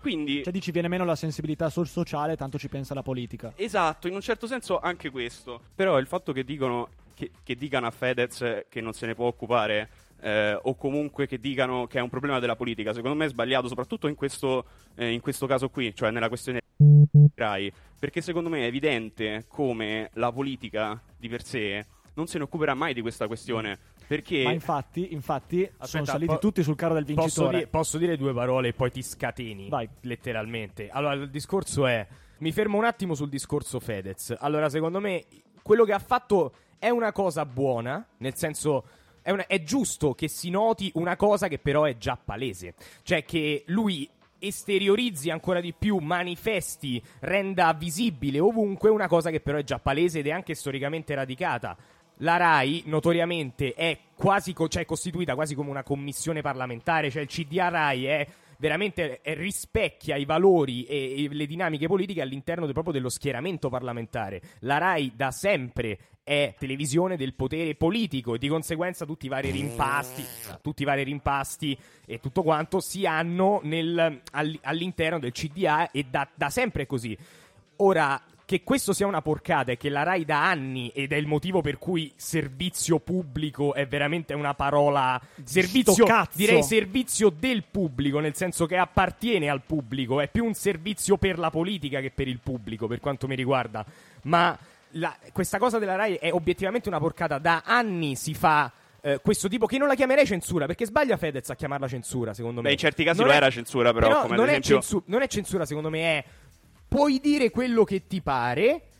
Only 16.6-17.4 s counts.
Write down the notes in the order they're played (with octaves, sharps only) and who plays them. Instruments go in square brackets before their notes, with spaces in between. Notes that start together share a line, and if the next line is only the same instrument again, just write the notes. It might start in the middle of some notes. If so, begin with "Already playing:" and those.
[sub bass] D3
D3